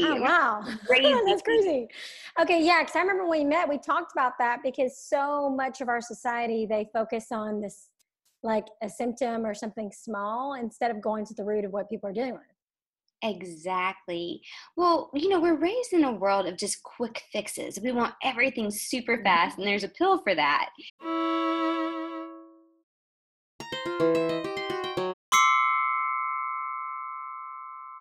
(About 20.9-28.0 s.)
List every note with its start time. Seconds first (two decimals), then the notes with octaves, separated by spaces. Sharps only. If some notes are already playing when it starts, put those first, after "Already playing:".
21.04 E4 C#5
23.60 A#5
23.72 C5
23.86 F4
24.00 E3
24.15 E5
24.29 D#5
24.44 G4
24.57 C6
24.70 F#4
24.84 G5
24.97 F#3
25.32 C6 D6 E6 C7 C#7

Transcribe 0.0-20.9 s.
Oh wow, crazy. that's crazy. Okay, yeah, because I remember when we met, we talked about that because so much of our society they focus on this like a symptom or something small instead of going to the root of what people are dealing with. Exactly. Well, you know, we're raised in a world of just quick fixes. We want everything super mm-hmm. fast, and there's a pill for that.